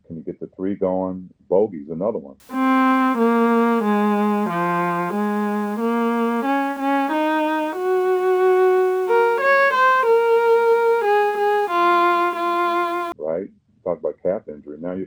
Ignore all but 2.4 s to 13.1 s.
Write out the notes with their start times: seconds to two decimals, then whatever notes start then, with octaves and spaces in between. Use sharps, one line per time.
2.53 C4
3.18 A#3
3.84 G#3
4.49 F3
5.14 G#3
5.80 A#3
6.46 C#4
6.79 C#4
7.12 D#4
7.77 F#4
9.09 A#4
9.41 C#5
9.73 C5
10.06 A#4
11.05 G#4
11.38 G#4
11.70 F4
12.36 F4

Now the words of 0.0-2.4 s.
can you get the three going? Bogey's another one,